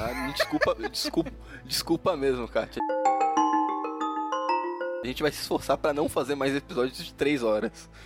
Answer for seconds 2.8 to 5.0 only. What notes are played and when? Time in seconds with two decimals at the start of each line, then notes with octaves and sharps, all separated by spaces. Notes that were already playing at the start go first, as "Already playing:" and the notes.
Already playing: D#4
2.89 C5
3.05 G4 G5
3.20 A#4 G5
3.37 D#4 C6
3.53 D#4
3.69 G4
3.84 A#4
4.00 D#4 D#6
4.16 D#4
4.32 C5 C6
4.49 F4 A#5
4.64 F4
4.81 C5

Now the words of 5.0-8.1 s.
A gente vai se esforçar pra não fazer mais episódios de 3 horas.